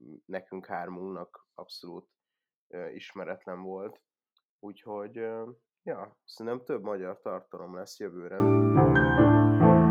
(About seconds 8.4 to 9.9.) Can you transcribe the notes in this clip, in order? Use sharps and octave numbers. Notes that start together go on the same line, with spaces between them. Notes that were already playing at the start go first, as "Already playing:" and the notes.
Already playing: A2 G3 D4 D6
D2 C3 E3
G6
A2 A3 D4
E2 E3 A3 C4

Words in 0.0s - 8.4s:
nekünk hármunknak abszolút ismeretlen volt. Úgyhogy, ja, szerintem több magyar tartalom lesz jövőre.